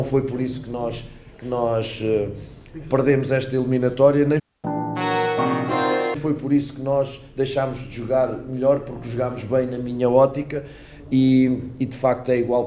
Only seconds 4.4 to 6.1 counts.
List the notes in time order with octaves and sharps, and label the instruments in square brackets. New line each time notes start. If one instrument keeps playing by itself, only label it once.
[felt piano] A#1 D4 [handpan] E3
[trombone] F#3 [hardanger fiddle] F#4 A#4
[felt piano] A#1 C3 C#6 [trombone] D#3
[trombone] C4 [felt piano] D#4 [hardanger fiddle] F4 A#4 [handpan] F#4 C5 D5